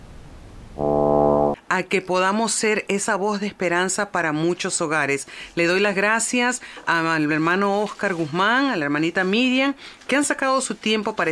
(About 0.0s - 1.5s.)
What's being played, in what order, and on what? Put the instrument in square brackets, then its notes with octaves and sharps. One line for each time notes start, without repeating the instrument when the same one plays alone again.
[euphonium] D2